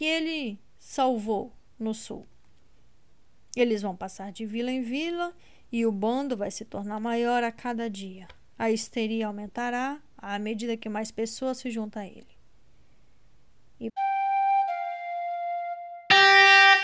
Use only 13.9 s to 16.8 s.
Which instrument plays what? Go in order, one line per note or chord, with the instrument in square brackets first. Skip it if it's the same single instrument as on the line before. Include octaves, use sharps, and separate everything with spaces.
[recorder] G5
F5
[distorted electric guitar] G4 [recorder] A#6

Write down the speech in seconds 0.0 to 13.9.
ele salvou no sul. Eles vão passar de vila em vila e o bando vai se tornar maior a cada dia. A histeria aumentará à medida que mais pessoas se juntam a ele. E